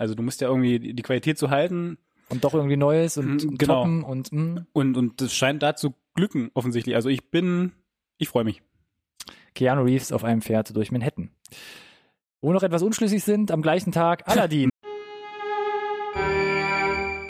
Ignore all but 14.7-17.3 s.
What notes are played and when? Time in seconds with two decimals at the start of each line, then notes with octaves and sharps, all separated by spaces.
14.85 G#4
16.15 D#2 G3 G4 D7